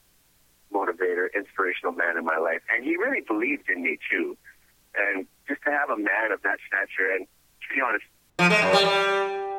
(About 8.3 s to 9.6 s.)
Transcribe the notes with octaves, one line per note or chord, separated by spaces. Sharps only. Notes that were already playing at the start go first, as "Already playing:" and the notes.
F3
G#3
F#2
G3
G3